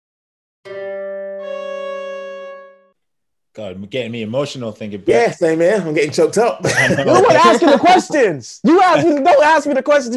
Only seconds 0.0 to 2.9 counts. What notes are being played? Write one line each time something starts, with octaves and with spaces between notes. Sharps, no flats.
G3
C#5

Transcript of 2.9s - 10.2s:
God, I'm getting me emotional thinking. Yeah, same man. I'm getting choked up. You're the one asking the questions. You ask me. Don't ask me the questions.